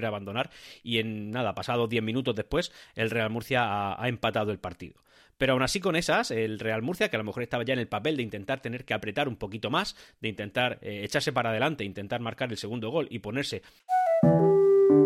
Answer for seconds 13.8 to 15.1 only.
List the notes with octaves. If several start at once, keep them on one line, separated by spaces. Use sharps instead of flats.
F#5
E5
E3 D5
G4
D3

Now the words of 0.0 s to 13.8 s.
abandonar y en nada, pasado 10 minutos después, el Real Murcia ha, empatado el partido. Pero aún así con esas, el Real Murcia, que a lo mejor estaba ya en el papel de intentar tener que apretar un poquito más, de intentar eh, echarse para adelante, intentar marcar el segundo gol y ponerse